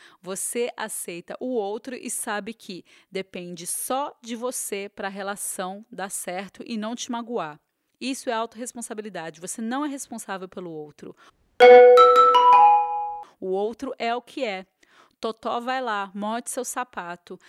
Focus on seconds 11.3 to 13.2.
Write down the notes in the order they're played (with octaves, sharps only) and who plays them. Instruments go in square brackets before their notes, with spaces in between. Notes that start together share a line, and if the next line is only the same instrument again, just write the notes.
[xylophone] B4 F#5
E6
E6
B5
G#5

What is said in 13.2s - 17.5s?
O outro é o que é. Totó vai lá, morde seu sapato.